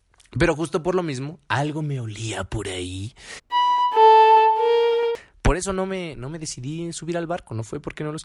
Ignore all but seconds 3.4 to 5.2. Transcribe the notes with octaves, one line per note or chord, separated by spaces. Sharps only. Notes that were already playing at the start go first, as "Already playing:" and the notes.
B5
A4
A#4